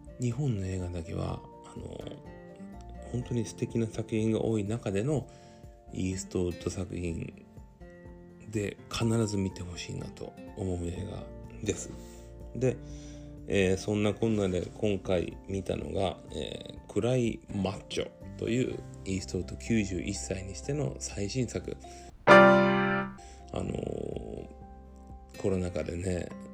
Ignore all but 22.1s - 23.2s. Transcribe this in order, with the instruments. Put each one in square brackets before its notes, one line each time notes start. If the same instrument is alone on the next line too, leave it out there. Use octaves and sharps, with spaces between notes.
[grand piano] C3 G3 F4 D5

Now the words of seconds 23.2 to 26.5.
あのー、コロナ禍でね、